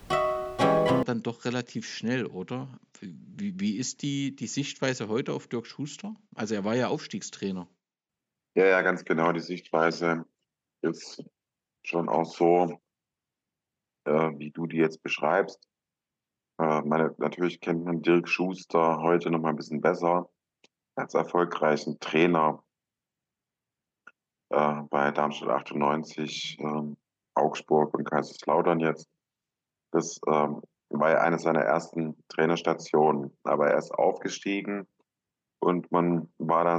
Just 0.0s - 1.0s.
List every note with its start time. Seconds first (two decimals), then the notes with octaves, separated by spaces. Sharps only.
0.10 F#4 D#5 E5
0.59 E3 G3 G#3 C#4 F#4
0.86 C3 F4 G#5 B5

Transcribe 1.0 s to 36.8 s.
dann doch relativ schnell, oder? Wie, wie ist die, die Sichtweise heute auf Dirk Schuster? Also er war ja Aufstiegstrainer. Ja, ja, ganz genau. Die Sichtweise ist schon auch so, äh, wie du die jetzt beschreibst. Äh, meine, natürlich kennt man Dirk Schuster heute noch mal ein bisschen besser als erfolgreichen Trainer äh, bei Darmstadt 98, äh, Augsburg und Kaiserslautern jetzt. Das ähm, war ja eine seiner ersten Trainerstationen, aber er ist aufgestiegen und man war da